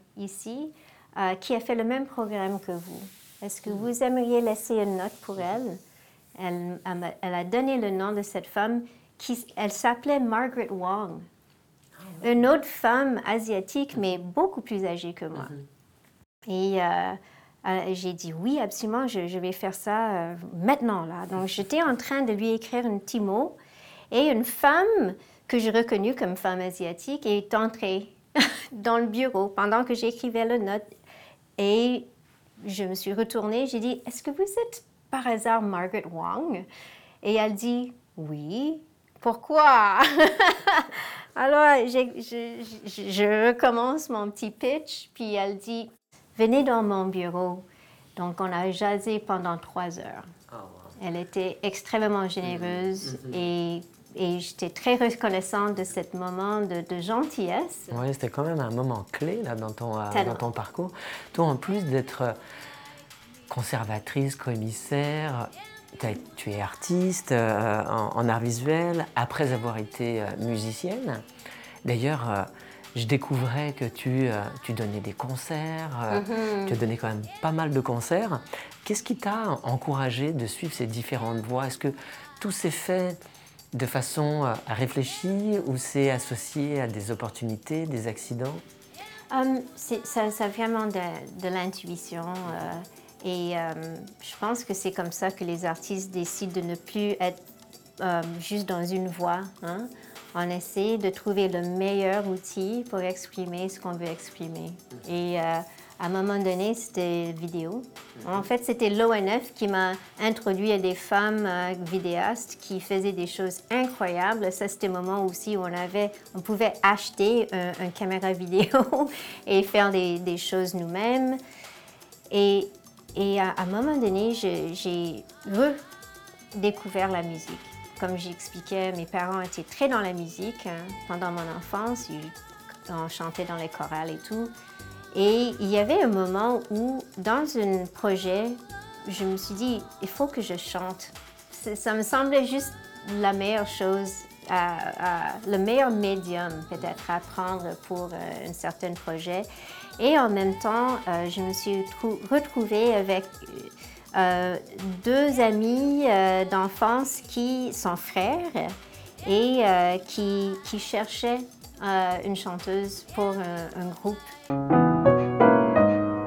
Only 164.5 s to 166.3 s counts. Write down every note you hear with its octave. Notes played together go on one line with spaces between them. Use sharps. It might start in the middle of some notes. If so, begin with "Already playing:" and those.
Already playing: C#3
E3 B3
B2 C#5
A#3 C#4 E4 B4
G#2 D#5